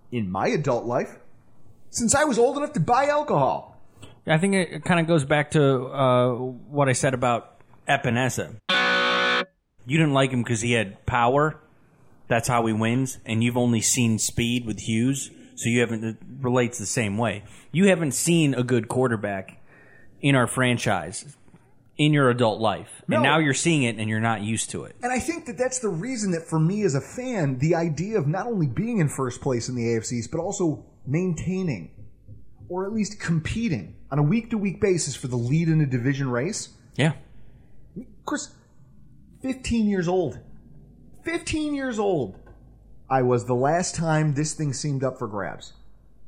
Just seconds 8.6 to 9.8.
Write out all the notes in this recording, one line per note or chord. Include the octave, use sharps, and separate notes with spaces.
F#3 B3